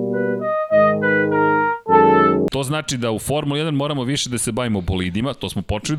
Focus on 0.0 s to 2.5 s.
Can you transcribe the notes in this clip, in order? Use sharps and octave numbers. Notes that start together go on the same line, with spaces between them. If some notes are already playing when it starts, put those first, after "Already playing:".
Already playing: B2 G3 A#3
B4
D#5
G#2 D#3 G#3 D#5
B4
A#4
F#2 D#3 G#3 A4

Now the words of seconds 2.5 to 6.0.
To znači da u Formula 1 moramo više da se bavimo bolidima, to smo počeli